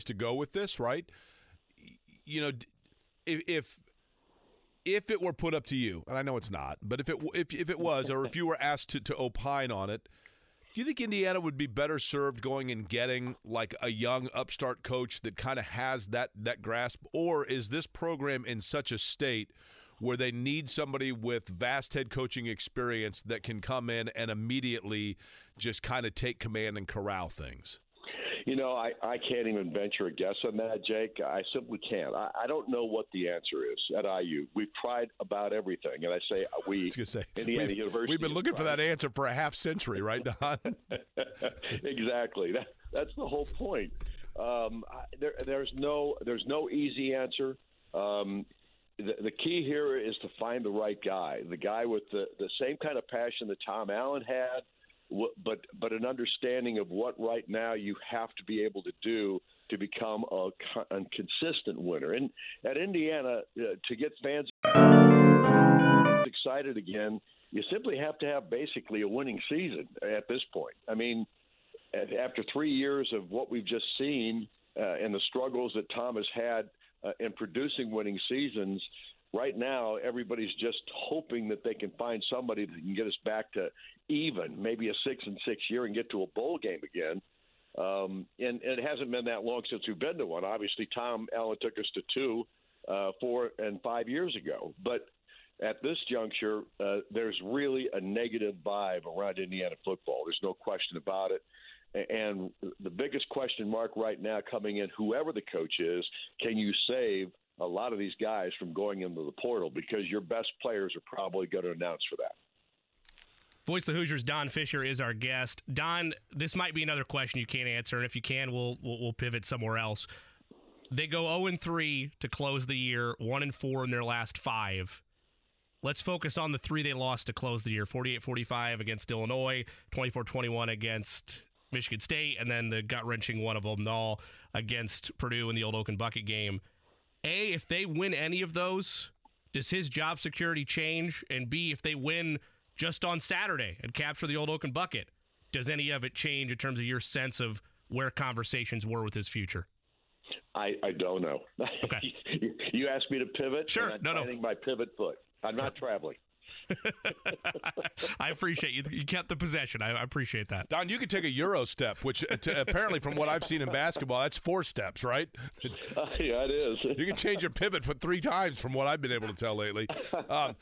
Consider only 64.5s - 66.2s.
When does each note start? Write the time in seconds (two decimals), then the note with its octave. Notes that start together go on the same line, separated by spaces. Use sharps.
64.65 D#5
64.75 D3 F#3 A#3 E5
64.92 D5
65.11 C5
65.44 C#3 E3 G#3 C4
65.79 B4
66.05 D5